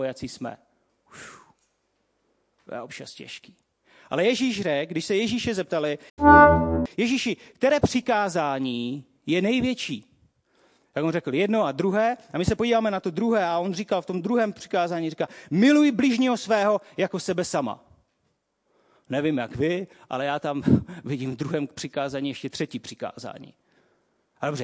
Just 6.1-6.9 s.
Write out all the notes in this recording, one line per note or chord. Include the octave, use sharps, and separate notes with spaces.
E2 D4
E2
E2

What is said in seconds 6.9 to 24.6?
Ježíši, které přikázání je největší? Tak on řekl jedno a druhé a my se podíváme na to druhé a on říkal v tom druhém přikázání, říká, miluj bližního svého jako sebe sama. Nevím jak vy, ale já tam vidím v druhém přikázání ještě třetí přikázání. A dobře,